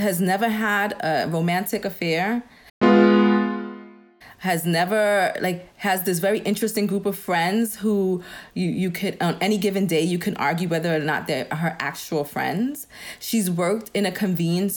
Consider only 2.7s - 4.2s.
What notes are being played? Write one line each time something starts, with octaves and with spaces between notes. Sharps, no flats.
G#3 B3 F4